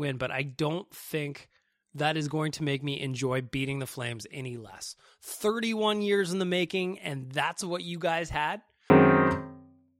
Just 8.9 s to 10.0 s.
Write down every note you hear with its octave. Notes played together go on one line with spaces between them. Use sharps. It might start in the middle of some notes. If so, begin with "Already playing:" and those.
Already playing: F#2 D#3 G#3 C4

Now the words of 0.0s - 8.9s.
win, but I don't think that is going to make me enjoy beating the Flames any less. 31 years in the making, and that's what you guys had?